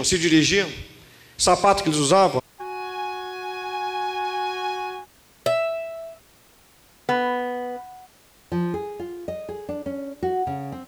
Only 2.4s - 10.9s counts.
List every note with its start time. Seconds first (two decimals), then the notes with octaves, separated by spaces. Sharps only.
2.61 F#4 G#5
5.46 E5
7.09 B3
8.52 F3
8.74 G#4
8.99 F4
9.28 D#5
9.49 G#4
9.69 D4
9.86 C#4
10.23 F#4
10.47 C#3
10.72 C4